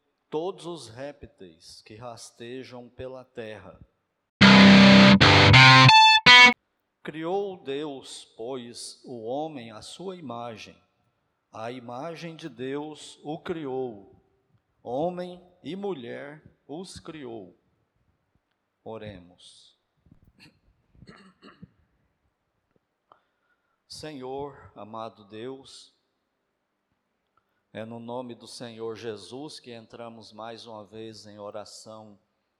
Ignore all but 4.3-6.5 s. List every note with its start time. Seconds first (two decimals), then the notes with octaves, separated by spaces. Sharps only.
4.42 C2 G2
5.21 D2 G2
5.54 C3
5.89 A5
6.27 B3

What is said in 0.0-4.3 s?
todos os répteis que rastejam pela terra.